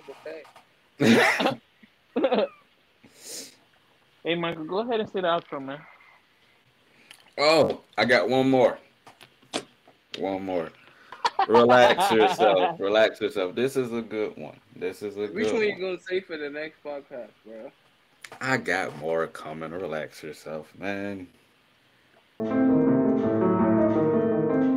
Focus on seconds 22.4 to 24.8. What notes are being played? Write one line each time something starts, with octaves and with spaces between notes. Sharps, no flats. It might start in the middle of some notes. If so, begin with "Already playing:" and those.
Already playing: A2 A3
C4
D#3
C3
A3
A2
F#3
A2
D#4
D#3
A3
D#3
C4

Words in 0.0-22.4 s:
buffet. hey, Michael, go ahead and say the outro, man. Oh, I got one more. One more. Relax yourself. Relax yourself. This is a good one. This is a Which good one you one. You gonna say for the next podcast, bro? I got more coming. Relax yourself, man.